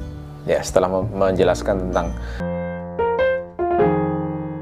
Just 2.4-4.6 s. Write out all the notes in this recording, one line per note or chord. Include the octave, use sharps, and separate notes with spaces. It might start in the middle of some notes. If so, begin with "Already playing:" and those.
Already playing: F2 F3 C5
A#4
C5
F4
F4
F2 D#3 G#4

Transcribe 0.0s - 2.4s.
Ya, setelah menjelaskan tentang